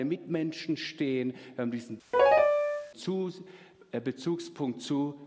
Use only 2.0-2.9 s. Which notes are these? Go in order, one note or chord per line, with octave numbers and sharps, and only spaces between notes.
B4
C#5
G#5
D#5
D5